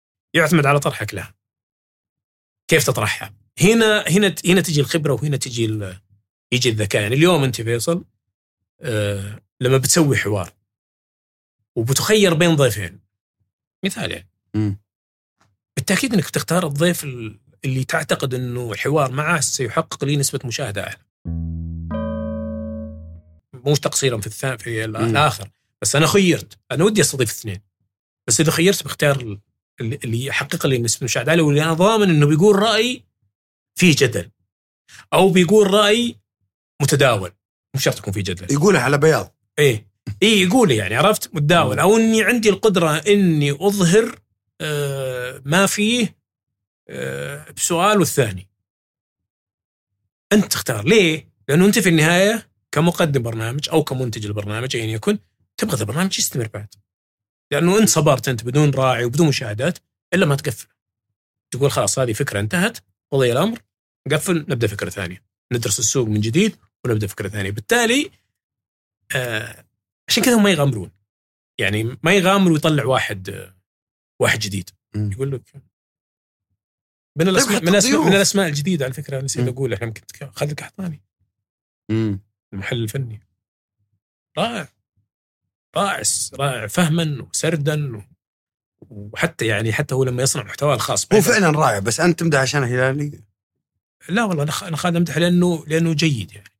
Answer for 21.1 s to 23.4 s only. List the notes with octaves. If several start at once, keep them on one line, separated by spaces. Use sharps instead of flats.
E2 E3
A3 C#5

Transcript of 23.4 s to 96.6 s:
مو تقصيرا في الثاني في. الآخر. بس أنا خيرت. أنا ودي أستضيف اثنين. بس إذا خيرت بختار ال- اللي يحقق لي نسبة مشاهدة عاليه واللي أنا ضامن إنه بيقول رأي فيه جدل. أو بيقول رأي متداول. مو شرط يكون فيه جدل يقولها على بياض. إيه. إيه يقول يعني عرفت؟ متداول. أو إني عندي القدرة إني أظهر آه ما فيه آه بسؤال والثاني. أنت تختار. ليه؟ لأنه أنت في النهاية كمقدم برنامج أو كمنتج البرنامج ايا يكن تبغى البرنامج يستمر بعد. لأنه انت صبرت أنت بدون راعي وبدون مشاهدات إلا ما تقفل. تقول خلاص هذه فكرة انتهت قضي الأمر نقفل نبدأ فكرة ثانية. ندرس السوق من جديد ونبدأ فكرة ثانية. بالتالي آه عشان كذا هم ما يغامرون. يعني ما يغامر ويطلع واحد آه، واحد جديد. يقول لك من الاسماء حتى من الاسماء. من الأسماء الجديدة على فكرة نسيت. أقول إحنا يمكن خالد القحطاني. مم. المحلل الفني. رائع. رائع رائع. فهما وسردا وحتى يعني حتى هو لما يصنع محتواه الخاص. هو فعلا رائع بس أنت تمدح عشان هلالي لا والله أنا خ- أنا خالد امدح لأنه لأنه جيد يعني.